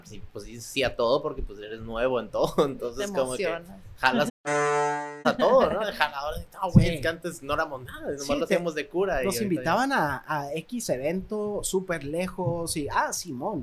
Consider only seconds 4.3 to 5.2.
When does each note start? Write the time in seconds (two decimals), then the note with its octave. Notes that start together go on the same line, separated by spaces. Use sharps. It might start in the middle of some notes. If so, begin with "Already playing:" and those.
4.46 D3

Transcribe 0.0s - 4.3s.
principio, pues dices sí a todo porque pues eres nuevo en todo. Entonces, como que jalas